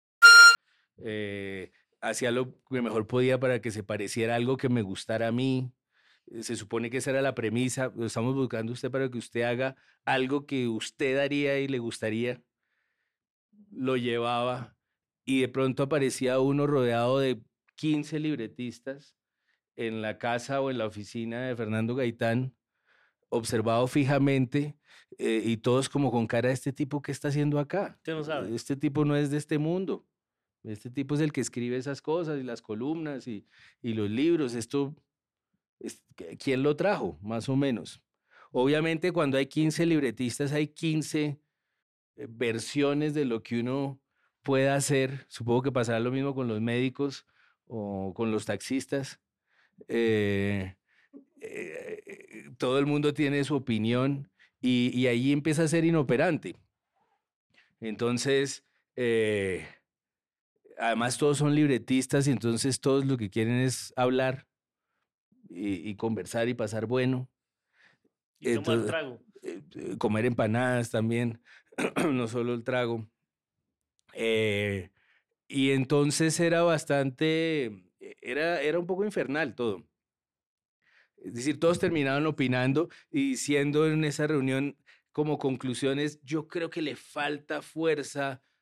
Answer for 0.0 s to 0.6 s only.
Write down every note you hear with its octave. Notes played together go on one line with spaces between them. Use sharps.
F6